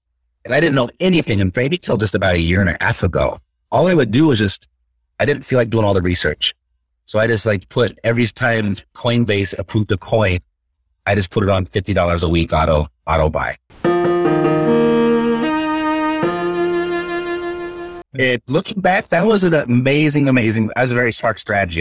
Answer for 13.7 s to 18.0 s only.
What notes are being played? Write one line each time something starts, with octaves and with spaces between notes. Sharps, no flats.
F3
F3
D#3
D#3
A#3
D#4
F3 F4